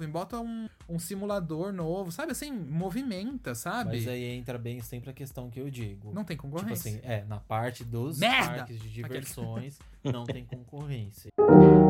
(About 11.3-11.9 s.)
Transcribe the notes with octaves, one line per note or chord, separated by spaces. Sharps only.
G#4
D#2 D#3 F#3 A#4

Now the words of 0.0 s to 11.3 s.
Me bota um, um, um simulador novo, sabe? Assim, movimenta, sabe? Mas aí entra bem sempre a questão que eu digo. Não tem Tipo concorrência. assim, é, na parte dos Merda! parques de diversões não tem concorrência.